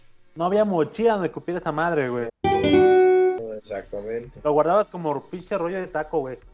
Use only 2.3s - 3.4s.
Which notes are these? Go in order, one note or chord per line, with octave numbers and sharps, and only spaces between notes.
G4
B4
D4
F#4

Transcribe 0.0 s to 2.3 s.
No había mochila donde cupiera esa madre, güey.